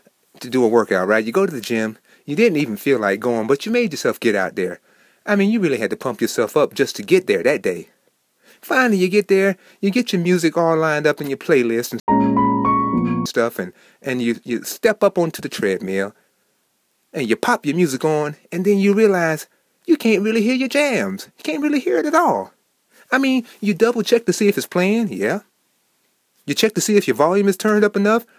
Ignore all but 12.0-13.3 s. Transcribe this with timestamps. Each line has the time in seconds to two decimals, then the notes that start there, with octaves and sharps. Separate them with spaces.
12.08 A#2 G#3 C#4 A#5
12.36 B5
12.65 C#6
12.93 A#2 F3 B3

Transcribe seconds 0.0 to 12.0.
to do a workout, right? You go to the gym, you didn't even feel like going, but you made yourself get out there. I mean, you really had to pump yourself up just to get there that day. Finally, you get there, you get your music all lined up in your playlist and